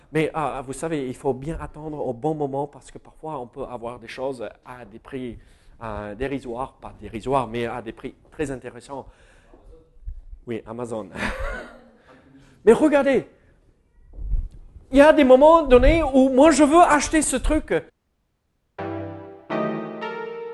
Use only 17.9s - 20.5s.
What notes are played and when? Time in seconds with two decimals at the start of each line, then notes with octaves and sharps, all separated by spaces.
18.78 G2 E3 G3
19.50 D#3 E3 F#3 A3 G4 D#5
20.01 A4 A#4